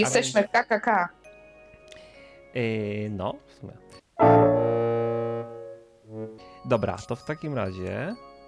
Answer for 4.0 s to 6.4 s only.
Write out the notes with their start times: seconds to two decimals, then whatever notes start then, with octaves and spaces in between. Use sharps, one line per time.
4.19 A#1 A4 E5 F5
4.42 A#2 C#5
6.05 A2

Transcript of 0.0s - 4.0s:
I jesteśmy w KKK. Yy, no, w sumie.